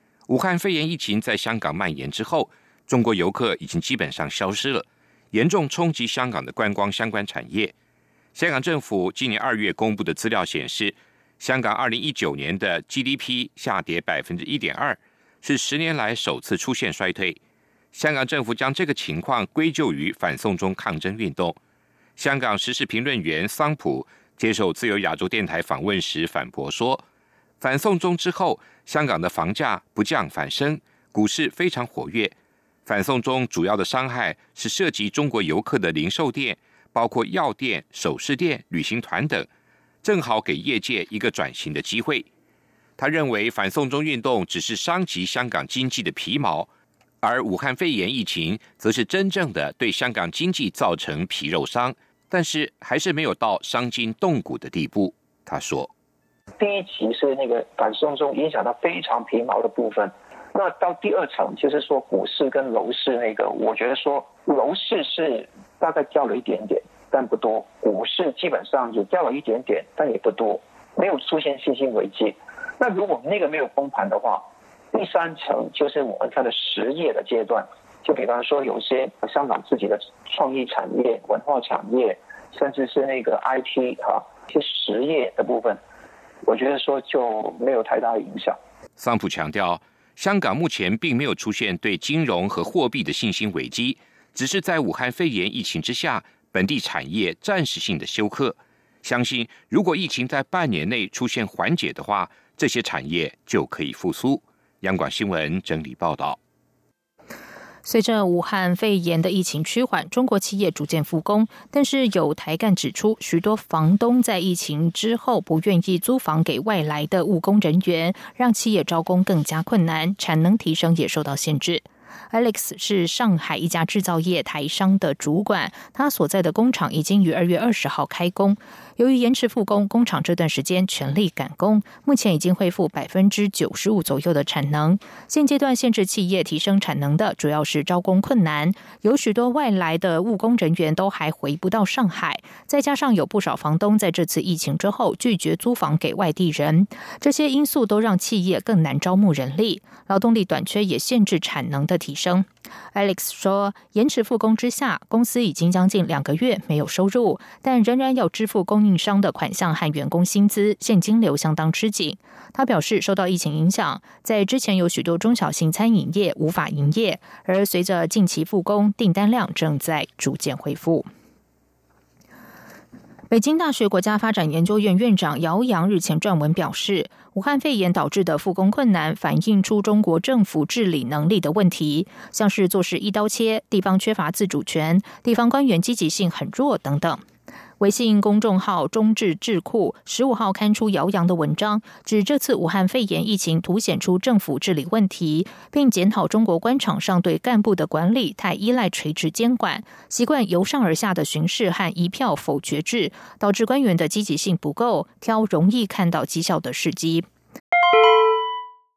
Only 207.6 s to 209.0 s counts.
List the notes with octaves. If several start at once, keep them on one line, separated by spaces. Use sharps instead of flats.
F5
C6
A4
B5